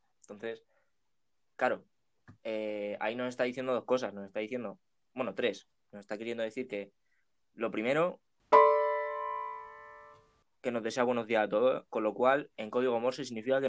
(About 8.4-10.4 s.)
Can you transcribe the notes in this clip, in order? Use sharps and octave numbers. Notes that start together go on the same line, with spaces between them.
A4 D5 B5 C6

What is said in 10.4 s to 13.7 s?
que nos desea buenos días a todos, con lo cual en código Morse significa que